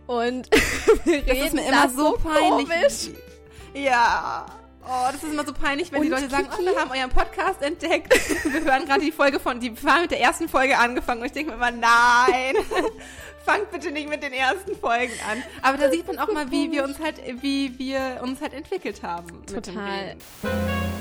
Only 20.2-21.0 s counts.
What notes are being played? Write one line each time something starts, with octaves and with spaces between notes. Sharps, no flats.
F2 G#3 C4 B4
C#5